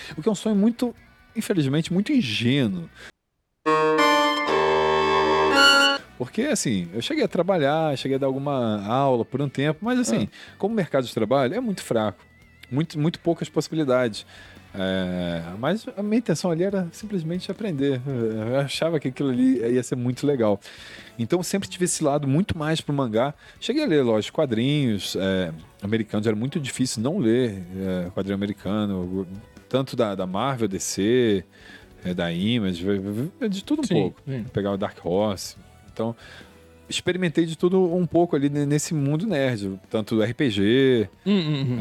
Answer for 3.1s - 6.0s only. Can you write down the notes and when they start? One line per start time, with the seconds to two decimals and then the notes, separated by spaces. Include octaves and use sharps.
3.66 D#3
3.98 D4 C6
4.48 D#2 A4
5.52 C#4 F6 F#6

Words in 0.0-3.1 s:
O que é um sonho muito, infelizmente, muito ingênuo.